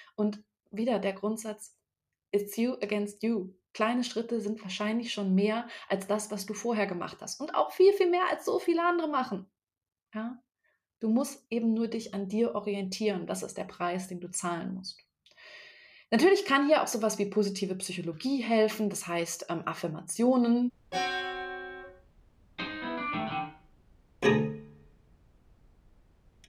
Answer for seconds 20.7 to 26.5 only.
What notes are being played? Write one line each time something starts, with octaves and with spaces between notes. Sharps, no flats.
C4 F#4 C#5
D#4 C5
B3 E4
D4
D#3 A3
D3 D#3
D2 C4 G#4 A4 A#5 D#6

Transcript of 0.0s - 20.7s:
und wieder der Grundsatz, it's you against you. Kleine Schritte sind wahrscheinlich schon mehr als das, was du vorher gemacht hast. Und auch viel, viel mehr als so viele andere machen. Ja, du musst eben nur dich an dir orientieren. Das ist der Preis, den du zahlen musst. Natürlich kann hier auch sowas wie positive Psychologie helfen, das heißt ähm, Affirmationen.